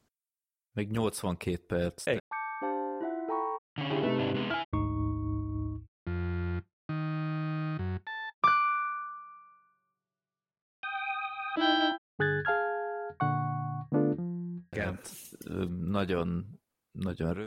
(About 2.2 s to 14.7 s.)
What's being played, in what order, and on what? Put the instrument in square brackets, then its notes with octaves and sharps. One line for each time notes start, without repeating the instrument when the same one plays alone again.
[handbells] A5 D6 G6 C#7
D4 G4 C5 F5 A5
E4 F4 E5 F#5
A4 G5 A#5 B5 C#6
[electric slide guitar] D3 C#4
[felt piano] E4 G4 G#4
[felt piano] C3 D#4 B4 [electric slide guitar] A3
[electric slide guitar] G#2 D4 E4
G#3 B3
[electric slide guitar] E4 G#5 [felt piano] F6
[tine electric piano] A1 D2 G#2 D#4 C#6
[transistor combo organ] F2
D#3
F#2
A5
[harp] D6 F#6
[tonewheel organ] G5 D#6
[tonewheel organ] D#4 [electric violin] E4 G5
[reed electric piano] G2 D3 G#4 F#6 G#6 A6
G#4 F5 A5 F6 G#6
A#2 D3 F#5 C#6
D3 A3 B3 D4 F4 A4
F3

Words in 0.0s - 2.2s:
Még 82 perc, Igen.